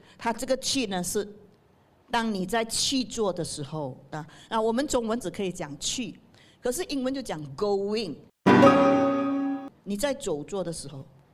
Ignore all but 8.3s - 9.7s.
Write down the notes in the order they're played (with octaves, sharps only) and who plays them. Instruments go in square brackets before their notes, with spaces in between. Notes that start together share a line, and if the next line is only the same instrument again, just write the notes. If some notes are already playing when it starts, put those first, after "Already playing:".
[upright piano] G2 B2 D#3 [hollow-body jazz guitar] G3 F4 G4
[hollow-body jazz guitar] C#4 [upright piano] C#5 G5 D#6